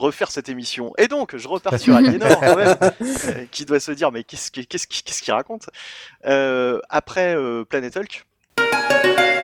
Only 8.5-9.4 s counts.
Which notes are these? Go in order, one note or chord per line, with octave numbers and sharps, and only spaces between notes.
A#4
G#5
C#5
F#4
F5